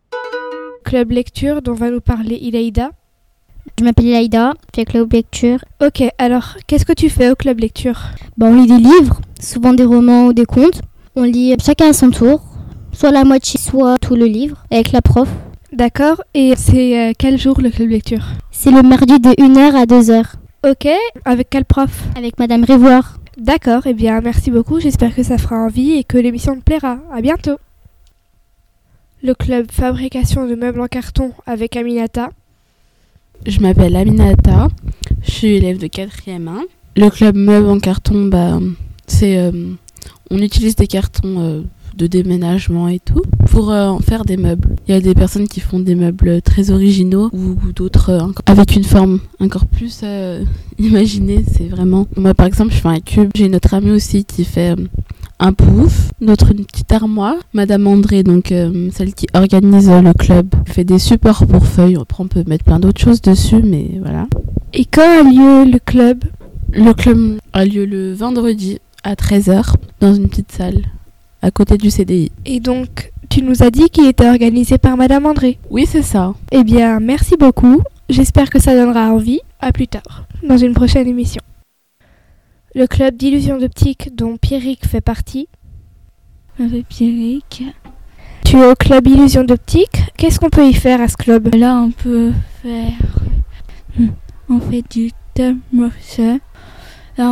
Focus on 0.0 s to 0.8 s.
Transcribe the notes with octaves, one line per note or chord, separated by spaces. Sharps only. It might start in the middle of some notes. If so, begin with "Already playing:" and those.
A4 B4
A4
D#4 B4
D#4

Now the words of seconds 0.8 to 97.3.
club lecture dont va nous parler Ilaïda. Je m'appelle Laïda, j'ai club lecture. Ok, alors qu'est-ce que tu fais au club lecture? Bah, on lit des livres, souvent des romans ou des contes. On lit chacun à son tour, soit la moitié, soit tout le livre, avec la prof. D'accord. Et c'est euh, quel jour le club lecture? C'est le mardi de 1h à 2h, Ok. Avec quel prof? Avec Madame Révoire. D'accord. Eh bien, merci beaucoup. J'espère que ça fera envie et que l'émission te plaira. À bientôt. Le club fabrication de meubles en carton avec Aminata. Je m'appelle Aminata, je suis élève de 4e 1. Le club meuble en carton, bah, c'est, euh, on utilise des cartons euh, de déménagement et tout pour euh, en faire des meubles. Il y a des personnes qui font des meubles très originaux ou, d'autres avec une forme encore plus imaginée. C'est vraiment, moi par exemple, je fais un cube. J'ai notre amie aussi qui fait un pouf, notre petite armoire. Madame André, donc euh, celle qui organise le club, fait des supports pour feuilles. Après, on peut mettre plein d'autres choses dessus, mais voilà. Et quand a lieu le club? Le club a lieu le vendredi à 13h dans une petite salle à côté du CDI. Et donc, tu nous as dit qu'il était organisé par Madame André. Oui, c'est ça. Eh bien, merci beaucoup. J'espère que ça donnera envie. À plus tard, dans une prochaine émission. Le club d'illusion d'optique dont Pierrick fait partie. Avec Pierrick. Tu es au club illusion d'optique. Qu'est-ce qu'on peut y faire à ce club? Là, on peut faire. Hmm, On fait du stop motion. Là,